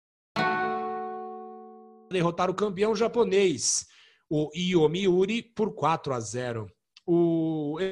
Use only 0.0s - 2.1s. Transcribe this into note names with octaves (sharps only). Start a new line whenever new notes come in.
A3 F#4